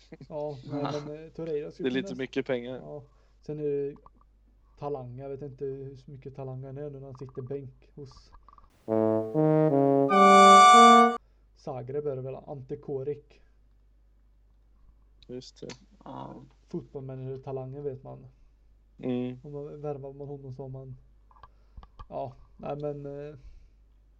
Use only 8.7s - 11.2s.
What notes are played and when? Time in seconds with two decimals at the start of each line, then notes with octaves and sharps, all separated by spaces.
8.88 A2
9.35 D#3
9.70 C#3
10.11 G3 A3 F#5 D6
10.74 A#3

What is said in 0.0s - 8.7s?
ja men eh, Torreira Det är lite kunna- mycket pengar. Ja. Sen är det Talang. Jag vet inte hur mycket Talang han är nu när han sitter bänk hos